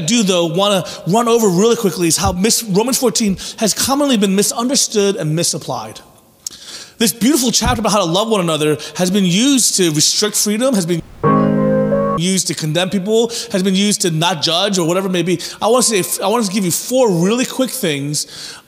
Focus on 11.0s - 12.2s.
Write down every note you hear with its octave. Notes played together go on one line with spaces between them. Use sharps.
D#3 G#3 C4 C#5
C5
C#5